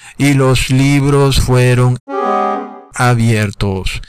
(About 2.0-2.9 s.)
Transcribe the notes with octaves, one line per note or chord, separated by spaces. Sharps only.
G#3 B3 C#4 G4 G#4